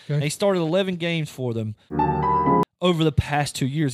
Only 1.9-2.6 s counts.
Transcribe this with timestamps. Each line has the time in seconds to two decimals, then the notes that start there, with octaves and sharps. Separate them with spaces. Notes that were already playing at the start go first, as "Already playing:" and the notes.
Already playing: D#2 D3 F#3
1.99 A5
2.23 B5
2.45 C#3 F3 G#3 B5